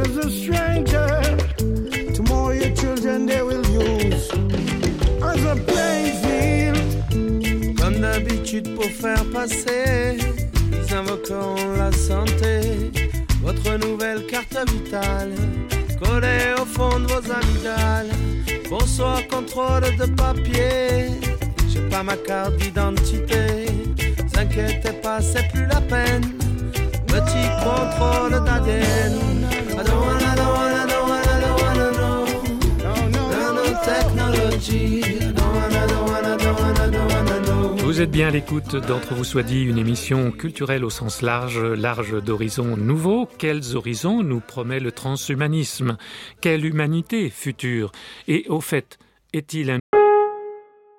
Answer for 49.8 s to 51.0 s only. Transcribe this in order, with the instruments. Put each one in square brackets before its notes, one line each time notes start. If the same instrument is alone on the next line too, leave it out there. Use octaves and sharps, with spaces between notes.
[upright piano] G#4